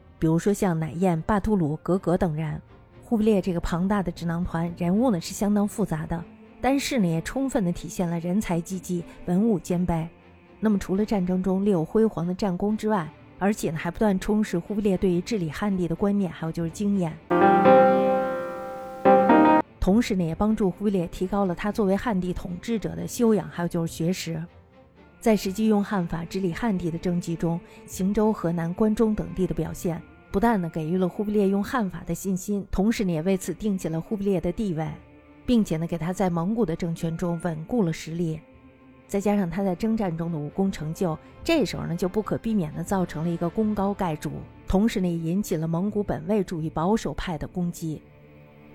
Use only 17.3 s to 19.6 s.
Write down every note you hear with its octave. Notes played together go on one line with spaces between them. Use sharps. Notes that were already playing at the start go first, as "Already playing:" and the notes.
Already playing: F3 D#4 G4
G3
G3 C4
G3 C4
A#3 D#4
D#4